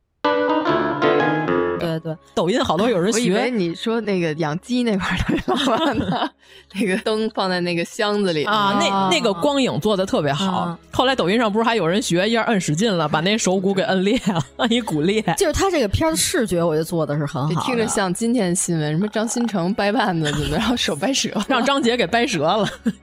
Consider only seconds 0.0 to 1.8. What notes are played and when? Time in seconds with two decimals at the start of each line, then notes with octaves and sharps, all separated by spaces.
0.25 D4 B4
0.49 D#4
0.65 D2 E4 F4
1.02 D3 B3 E4 F4
1.20 D#3 G#5
1.48 F2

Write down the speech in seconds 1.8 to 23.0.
对对对，抖音好多有人学。我以为你说那个养鸡那块特别浪漫呢，那个灯放在那个箱子里啊，那那个光影做的特别好。后来抖音上不是还有人学，一下摁使劲了，把那手骨给摁裂了，摁 一骨裂。就是他这个片儿的视觉，我觉得做的是很好。听着像今天新闻，什么张新成掰腕子怎么，然后手掰折，让张杰给掰折了。